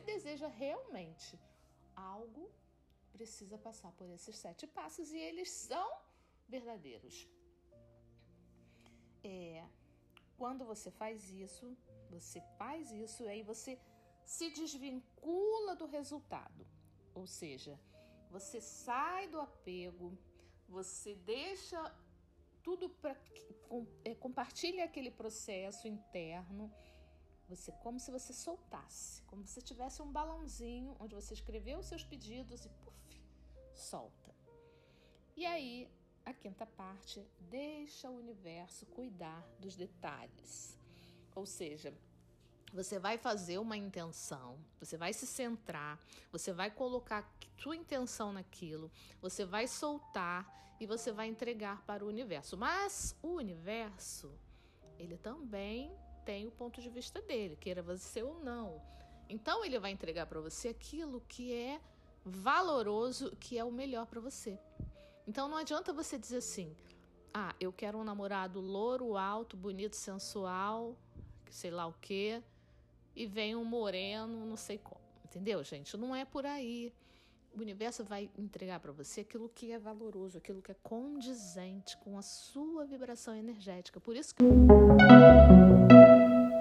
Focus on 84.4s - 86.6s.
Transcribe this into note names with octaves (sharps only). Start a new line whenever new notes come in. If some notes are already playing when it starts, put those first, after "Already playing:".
Already playing: B3
C#2
G#3
C#3
F#5
B3 E5
C#2
F#3
B2
B3 E5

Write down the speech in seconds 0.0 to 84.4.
deseja realmente algo, precisa passar por esses sete passos e eles são verdadeiros. É, quando você faz isso, você faz isso e aí você se desvincula do resultado. Ou seja, você sai do apego, você deixa tudo para é, compartilha aquele processo interno. Você como se você soltasse, como se tivesse um balãozinho onde você escreveu os seus pedidos e puf, solta. E aí a quinta parte deixa o universo cuidar dos detalhes. Ou seja, você vai fazer uma intenção, você vai se centrar, você vai colocar sua intenção naquilo, você vai soltar e você vai entregar para o universo. Mas o universo, ele também tem o ponto de vista dele, queira você ou não. Então ele vai entregar para você aquilo que é valoroso, que é o melhor para você. Então não adianta você dizer assim: ah, eu quero um namorado louro, alto, bonito, sensual, sei lá o quê, e vem um moreno, não sei como. Entendeu, gente? Não é por aí. o universo vai entregar para você aquilo que é valoroso, aquilo que é condizente com a sua vibração energética. Por isso que